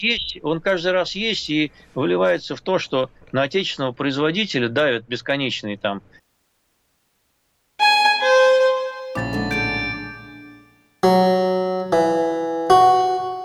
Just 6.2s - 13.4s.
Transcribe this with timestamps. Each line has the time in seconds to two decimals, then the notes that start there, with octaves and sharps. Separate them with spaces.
7.80 G#5
8.21 C5
9.15 A#1 C#3 F3 C#4 E4 D6 A6
9.33 D3 G#3 D#5
9.51 E2 A2 G#4 G6 A6 D7
11.03 F#3
11.92 E3
12.70 F#4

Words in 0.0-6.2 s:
есть, он каждый раз есть и выливается в то, что на отечественного производителя давят бесконечные там